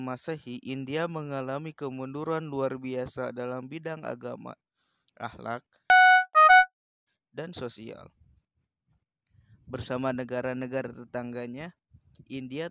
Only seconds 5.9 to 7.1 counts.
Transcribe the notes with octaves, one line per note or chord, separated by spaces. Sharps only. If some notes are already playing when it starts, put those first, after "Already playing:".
Already playing: F#5
D#5
F#5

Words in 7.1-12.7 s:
dan sosial. Bersama negara-negara tetangganya, India